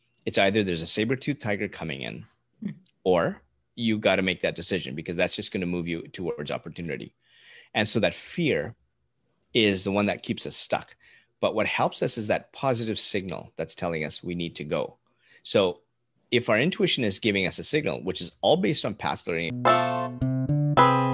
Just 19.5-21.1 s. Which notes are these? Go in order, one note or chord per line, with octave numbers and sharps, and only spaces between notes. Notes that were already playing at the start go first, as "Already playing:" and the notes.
Already playing: B2
F3 A3 D4 A4 C5
C3
D3
C3 C4 G#4 B4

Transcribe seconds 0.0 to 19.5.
It's either there's a saber tooth tiger coming in, or you got to make that decision because that's just going to move you towards opportunity. And so that fear is the one that keeps us stuck. But what helps us is that positive signal that's telling us we need to go. So if our intuition is giving us a signal, which is all based on past learning